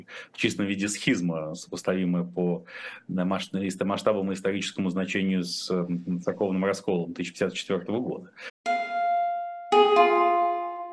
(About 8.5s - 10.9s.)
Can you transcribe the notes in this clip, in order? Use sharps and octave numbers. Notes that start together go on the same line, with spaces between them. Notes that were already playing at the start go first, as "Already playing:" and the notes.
F5
G#4
F4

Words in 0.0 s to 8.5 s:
в чистом виде схизма, сопоставимая по масштабам и историческому значению с церковным расколом 1054 года.